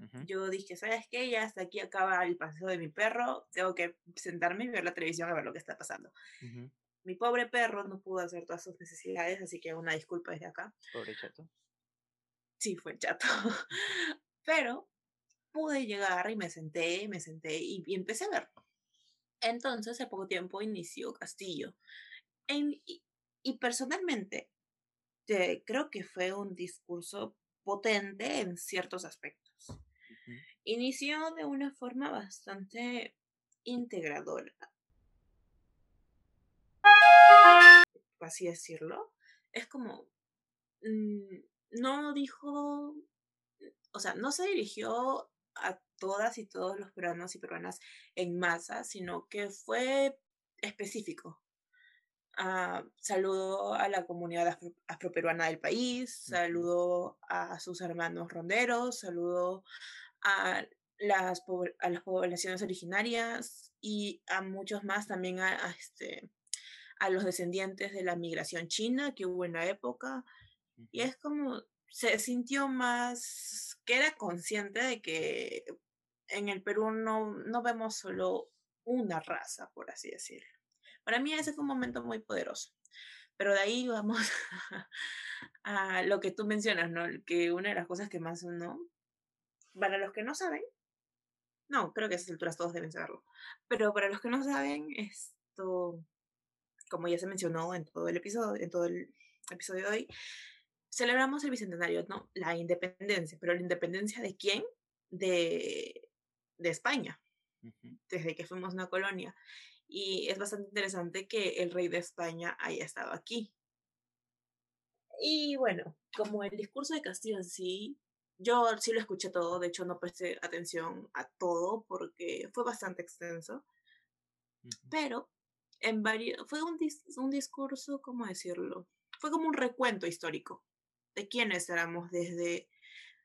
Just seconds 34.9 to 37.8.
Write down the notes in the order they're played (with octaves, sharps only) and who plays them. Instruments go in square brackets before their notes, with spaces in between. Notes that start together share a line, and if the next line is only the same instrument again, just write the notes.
[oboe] G#5
[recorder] F5
[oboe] G#4
F4
[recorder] A6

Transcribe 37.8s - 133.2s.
así decirlo. Es como, mm, no dijo, o sea, no se dirigió a todas y todos los peruanos y peruanas en masa, sino que fue específico. Uh, saludó a la comunidad afroperuana del país, saludó a sus hermanos ronderos, saludó a las, a las poblaciones originarias y a muchos más, también a, este, a los descendientes de la migración china que hubo en la época. Y es como, se sintió más, que era consciente de que en el Perú no, no vemos solo una raza, por así decirlo. Para mí ese fue un momento muy poderoso. Pero de ahí vamos a lo que tú mencionas, ¿no? Que una de las cosas que más uno, para los que no saben, no, creo que a esas alturas todos deben saberlo, pero para los que no saben, esto, como ya se mencionó en todo el episodio, en todo el episodio de hoy, celebramos el bicentenario, ¿no? La independencia, pero la independencia de quién? De, de España, desde que fuimos una colonia y es bastante interesante que el rey de España haya estado aquí. Y bueno, como el discurso de Castillo en sí, yo sí lo escuché todo, de hecho no presté atención a todo porque fue bastante extenso, pero en varios, fue un, un discurso, ¿cómo decirlo? Fue como un recuento histórico de quiénes éramos desde